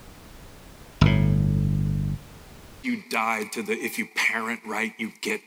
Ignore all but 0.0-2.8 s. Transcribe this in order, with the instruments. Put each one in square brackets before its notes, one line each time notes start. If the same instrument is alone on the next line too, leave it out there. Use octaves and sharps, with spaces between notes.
[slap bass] G1 A2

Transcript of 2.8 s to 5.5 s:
you died to the if you parent right, you get